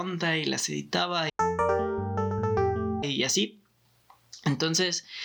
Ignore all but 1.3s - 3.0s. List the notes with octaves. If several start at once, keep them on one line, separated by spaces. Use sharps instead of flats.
F2 A4
F2 A#4 D5
G4 A#4
A3
G2
G3 A4
A4
A2
A4
F2 G4
A3